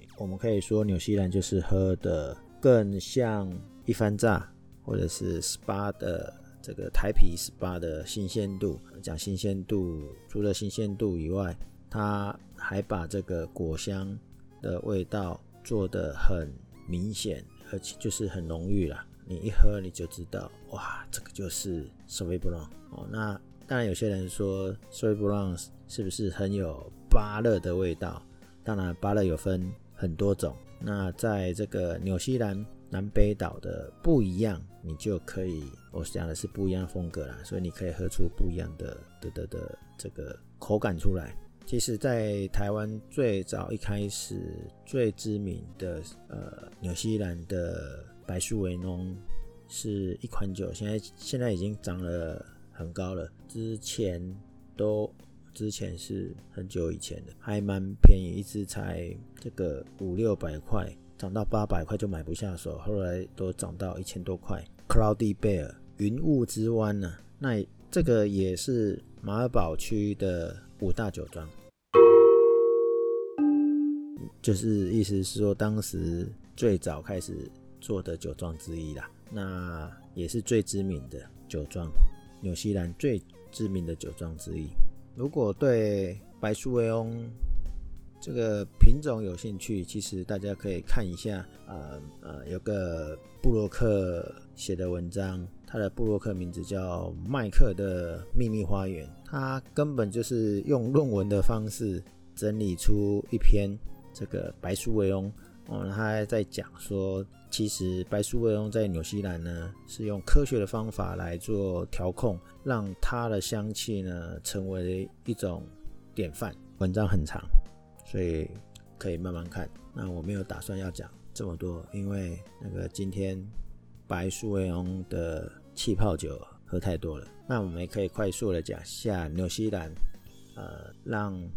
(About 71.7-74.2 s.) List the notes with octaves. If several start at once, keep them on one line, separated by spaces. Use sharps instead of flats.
F4 G4 A#4 C#6
D4